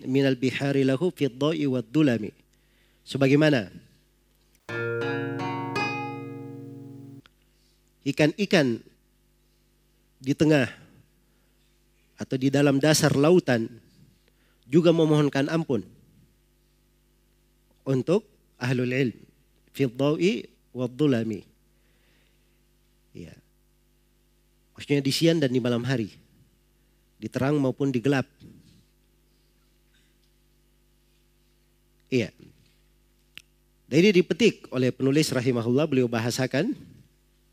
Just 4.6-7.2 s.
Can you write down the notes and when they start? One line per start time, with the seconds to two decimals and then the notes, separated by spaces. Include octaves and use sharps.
4.69 A#2
5.01 C#3
5.39 F#3
5.76 G#4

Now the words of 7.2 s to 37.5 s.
ikan-ikan di tengah atau di dalam dasar lautan juga memohonkan ampun untuk ahlul ilm fi dha'i wad dulami. Ya. Maksudnya di siang dan di malam hari. Di terang maupun di gelap. Iya. Dan ini dipetik oleh penulis rahimahullah beliau bahasakan